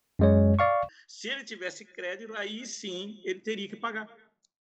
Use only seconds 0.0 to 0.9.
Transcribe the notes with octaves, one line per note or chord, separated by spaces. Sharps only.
F#2 G#3 C#5
D5 F5 C#6